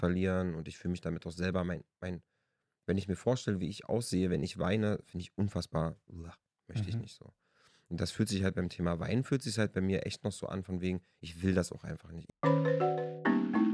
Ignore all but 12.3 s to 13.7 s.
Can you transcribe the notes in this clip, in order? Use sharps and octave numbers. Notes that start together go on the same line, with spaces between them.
D#3 C#4 B4 C5 B5
B4 C5
F#4 D5 F#5
B4
G3 A#3 B3 C#4 D#4 G4
A3 C4 D#4 E4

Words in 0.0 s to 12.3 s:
verlieren und ich fühle mich damit auch selber mein, mein, wenn ich mir vorstelle, wie ich aussehe, wenn ich weine, finde ich unfassbar, uah, möchte ich Mhm. nicht so. Und das fühlt sich halt beim Thema Weinen, fühlt sich halt bei mir echt noch so an, von wegen, ich will das auch einfach nicht.